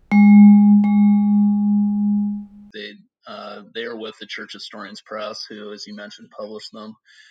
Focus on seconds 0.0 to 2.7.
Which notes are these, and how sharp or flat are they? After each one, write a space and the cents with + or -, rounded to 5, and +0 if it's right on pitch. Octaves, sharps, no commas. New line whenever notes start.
G#3 -15
G#3 -15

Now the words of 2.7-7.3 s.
They uh, they are with the Church Historians Press, who, as you mentioned, published them.